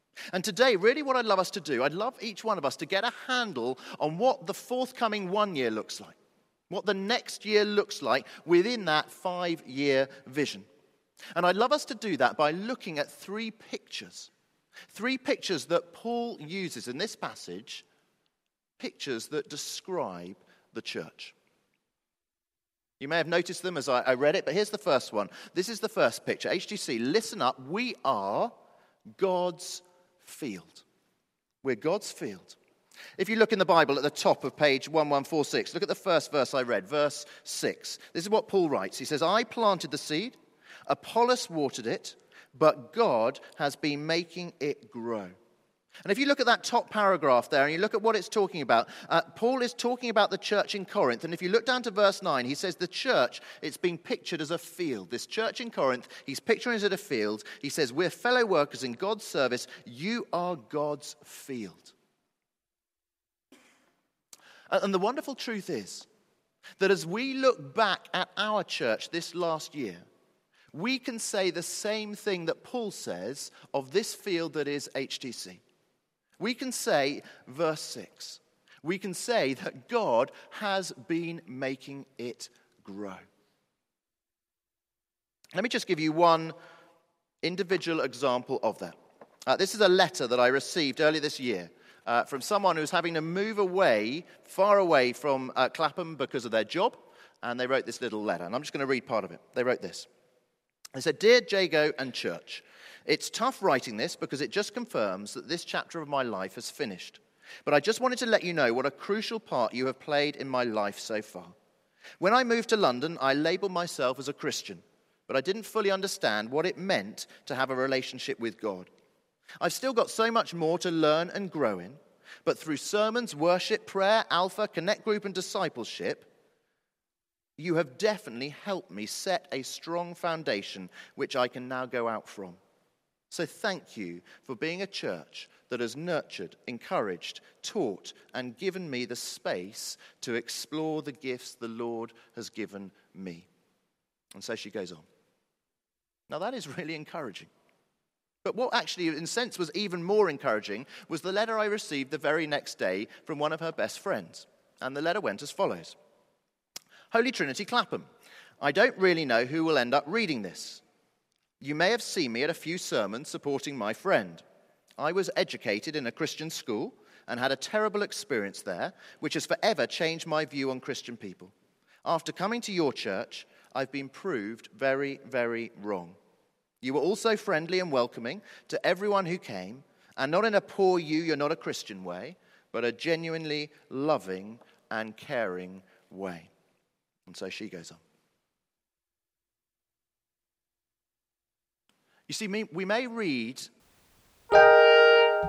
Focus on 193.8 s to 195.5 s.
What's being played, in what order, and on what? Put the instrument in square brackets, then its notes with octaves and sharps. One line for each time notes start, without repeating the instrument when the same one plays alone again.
[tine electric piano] G#4 D#5 G5 [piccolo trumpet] A#4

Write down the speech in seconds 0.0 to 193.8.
And today, really, what I'd love us to do, I'd love each one of us to get a handle on what the forthcoming one year looks like, what the next year looks like within that five year vision. And I'd love us to do that by looking at three pictures. Three pictures that Paul uses in this passage, pictures that describe the church. You may have noticed them as I, read it, but here's the first one. This is the first picture. HTC, listen up. We are God's field. We're God's field. If you look in the Bible at the top of page 1146, look at the first verse I read, verse 6. This is what Paul writes. He says, I planted the seed, Apollos watered it, but God has been making it grow. And if you look at that top paragraph there and you look at what it's talking about, uh, Paul is talking about the church in Corinth. And if you look down to verse 9, he says the church, it's been pictured as a field. This church in Corinth, he's picturing it as a field. He says, We're fellow workers in God's service. You are God's field. And the wonderful truth is that as we look back at our church this last year, we can say the same thing that Paul says of this field that is HTC. We can say, verse 6, we can say that God has been making it grow. Let me just give you one individual example of that. Uh, this is a letter that I received earlier this year uh, from someone who's having to move away, far away from uh, Clapham because of their job, and they wrote this little letter. And I'm just going to read part of it. They wrote this. They said, Dear Jago and church, it's tough writing this because it just confirms that this chapter of my life has finished. But I just wanted to let you know what a crucial part you have played in my life so far. When I moved to London, I labeled myself as a Christian, but I didn't fully understand what it meant to have a relationship with God. I've still got so much more to learn and grow in, but through sermons, worship, prayer, Alpha, Connect Group, and discipleship, you have definitely helped me set a strong foundation which I can now go out from. So thank you for being a church that has nurtured, encouraged, taught, and given me the space to explore the gifts the Lord has given me. And so she goes on. Now, that is really encouraging. But what actually, in a sense, was even more encouraging was the letter I received the very next day from one of her best friends. And the letter went as follows Holy Trinity Clapham. I don't really know who will end up reading this. You may have seen me at a few sermons supporting my friend. I was educated in a Christian school and had a terrible experience there, which has forever changed my view on Christian people. After coming to your church, I've been proved very, very wrong. You were also friendly and welcoming to everyone who came, and not in a poor you, you're not a Christian way, but a genuinely loving and caring way. And so she goes on. You see, we may read